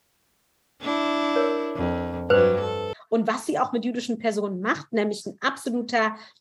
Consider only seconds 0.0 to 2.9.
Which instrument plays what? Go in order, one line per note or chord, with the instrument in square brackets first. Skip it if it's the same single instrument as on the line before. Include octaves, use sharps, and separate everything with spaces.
[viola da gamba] D4 E4
[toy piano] A#4 C#5
[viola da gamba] F2
[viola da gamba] G2 F#3 [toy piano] B4 C5
[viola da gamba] A4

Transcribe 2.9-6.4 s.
und was sie auch mit jüdischen Personen macht, nämlich ein absoluter